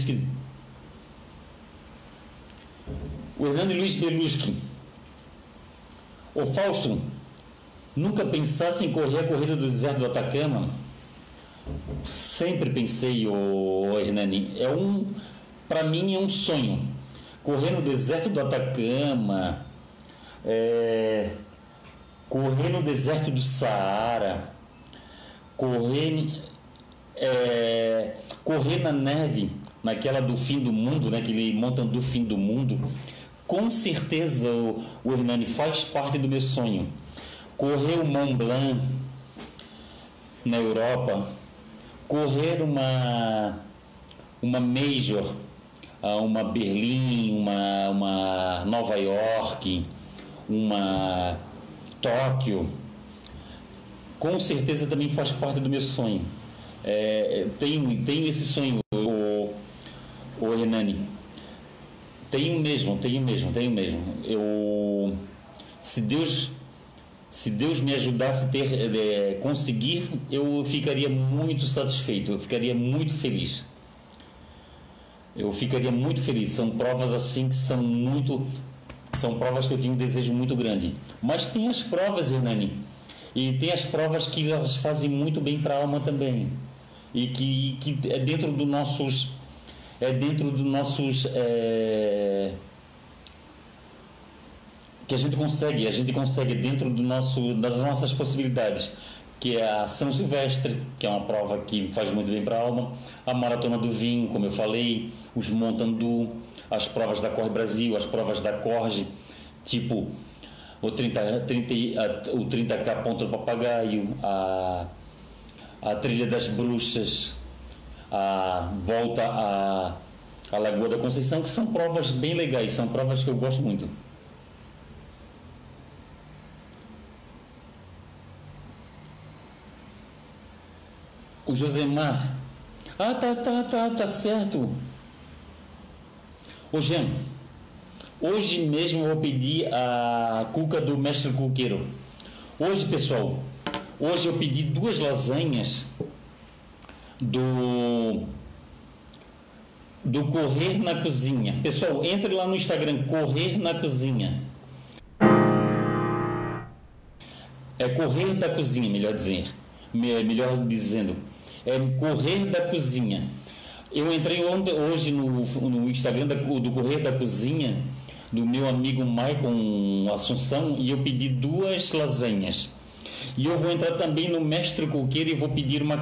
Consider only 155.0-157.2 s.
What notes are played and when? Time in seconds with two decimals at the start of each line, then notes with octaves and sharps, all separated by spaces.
155.20 A#2 D3 D#3 F3 G#3 A3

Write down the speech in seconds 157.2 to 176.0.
É Correr da Cozinha, melhor dizer. Melhor dizendo. É Correr da Cozinha. Eu entrei ontem, hoje no, no Instagram da, do Correio da Cozinha, do meu amigo Maicon Assunção, e eu pedi duas lasanhas. E eu vou entrar também no Mestre Cuqueiro e vou pedir uma